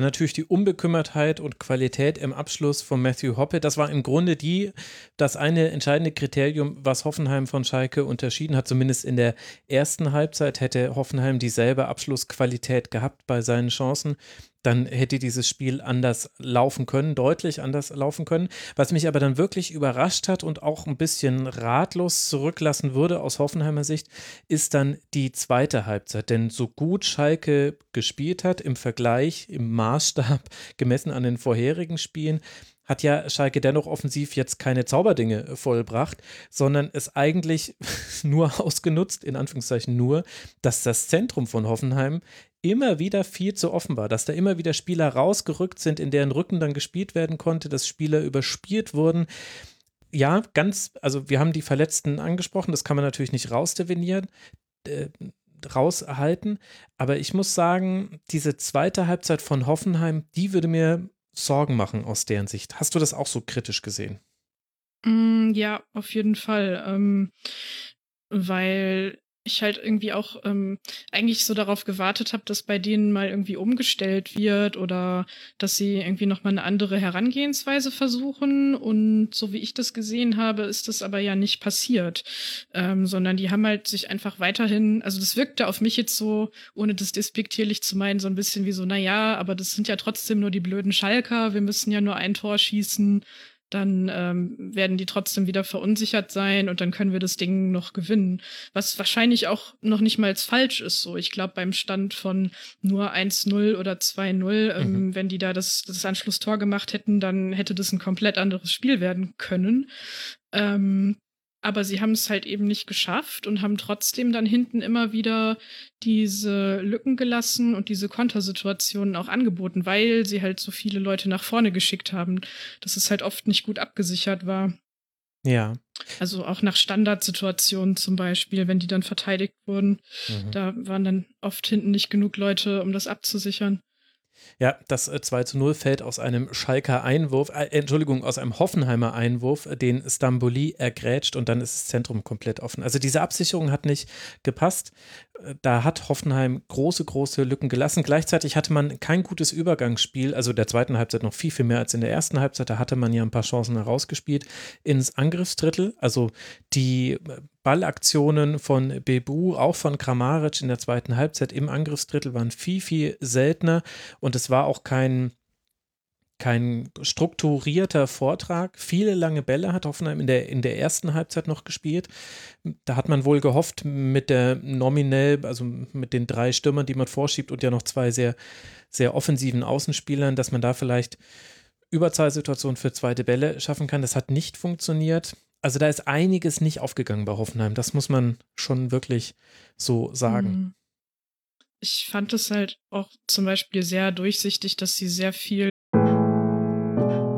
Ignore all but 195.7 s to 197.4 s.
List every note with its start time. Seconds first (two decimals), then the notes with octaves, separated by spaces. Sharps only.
195.93 A2 E3 G#3 B4
196.97 B2 G#3 D5